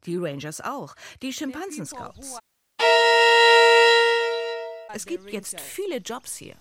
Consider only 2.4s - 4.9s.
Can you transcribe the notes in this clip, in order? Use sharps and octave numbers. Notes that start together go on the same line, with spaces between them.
A#4 E5